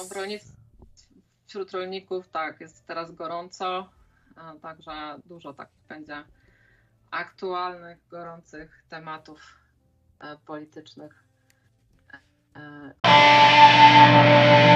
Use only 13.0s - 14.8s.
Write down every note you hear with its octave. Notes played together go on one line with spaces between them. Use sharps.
B1 D4